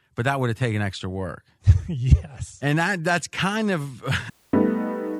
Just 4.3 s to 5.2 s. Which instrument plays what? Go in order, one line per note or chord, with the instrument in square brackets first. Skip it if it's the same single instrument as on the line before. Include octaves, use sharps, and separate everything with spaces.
[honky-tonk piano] G3 A3 B3 D#4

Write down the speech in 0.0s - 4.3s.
But that would have taken extra work. yes. And that that's kind of